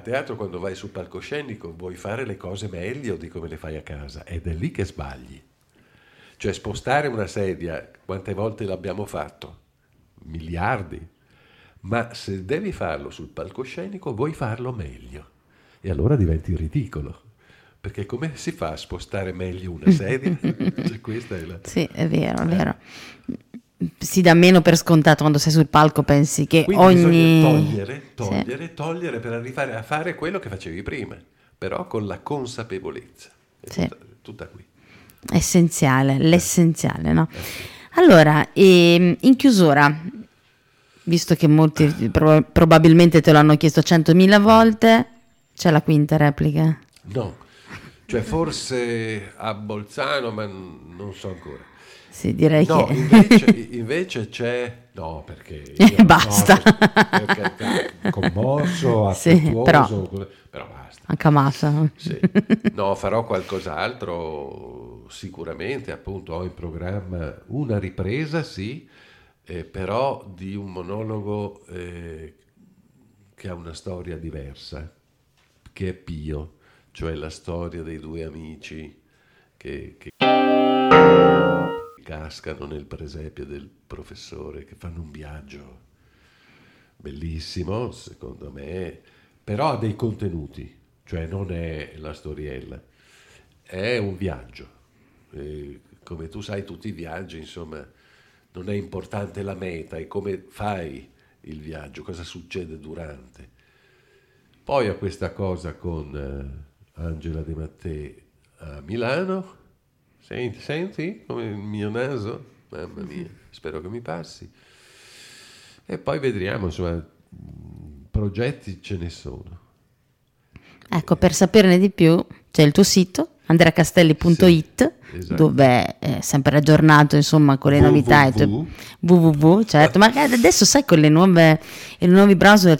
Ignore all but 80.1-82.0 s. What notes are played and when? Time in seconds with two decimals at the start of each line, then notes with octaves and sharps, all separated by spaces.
80.22 C4 D4 G4 D#5
80.91 F2 D3 D#3 C#4 A#4 C5 D#6 E6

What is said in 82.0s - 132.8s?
cascano nel presepio del professore, che fanno un viaggio bellissimo, secondo me, però ha dei contenuti, cioè non è la storiella, è un viaggio. E come tu sai, tutti i viaggi, insomma, non è importante la meta, è come fai il viaggio, cosa succede durante. Poi ho questa cosa con eh, Angela De Mattei a Milano. Senti, senti come il mio naso? Mamma mia, spero che mi passi. E poi vedremo, insomma, progetti ce ne sono. Ecco, per saperne di più c'è il tuo sito andreacastelli.it Sì, esatto. dove è sempre aggiornato insomma con le novità tu- www certo ma adesso sai con le nuove i nuovi browser